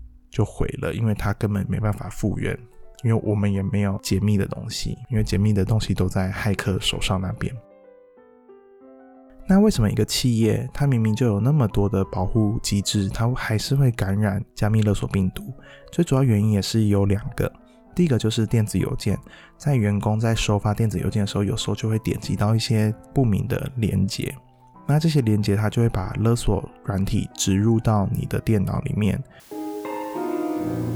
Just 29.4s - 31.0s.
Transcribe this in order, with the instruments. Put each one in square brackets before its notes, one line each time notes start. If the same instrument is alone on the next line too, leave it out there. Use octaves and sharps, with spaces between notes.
[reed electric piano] D#4 G#4
[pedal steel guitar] C5 A5 A#5
[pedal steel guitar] B3 D4 D#4 [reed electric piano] F4 F#4 F5
[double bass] F1 A#1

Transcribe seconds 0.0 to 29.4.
就毁了，因为它根本没办法复原，因为我们也没有解密的东西，因为解密的东西都在骇客手上那边。那为什么一个企业它明明就有那么多的保护机制，它还是会感染加密勒索病毒？最主要原因也是有两个，第一个就是电子邮件，在员工在收发电子邮件的时候，有时候就会点击到一些不明的连接。那这些连接，它就会把勒索软体植入到你的电脑里面，